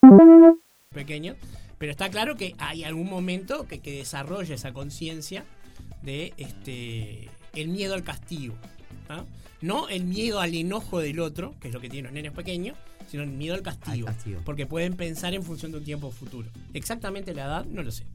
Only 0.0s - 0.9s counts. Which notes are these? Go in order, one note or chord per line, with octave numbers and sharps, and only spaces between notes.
C4
G3
E4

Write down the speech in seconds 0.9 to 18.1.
pequeños. Pero está claro que hay algún momento que, que desarrolla esa conciencia de este el miedo al castigo. ¿Tá? No el miedo al enojo del otro, que es lo que tienen los nenes pequeños, sino el miedo al castigo, Al castigo. Porque pueden pensar en función de un tiempo futuro. Exactamente la edad, no lo sé.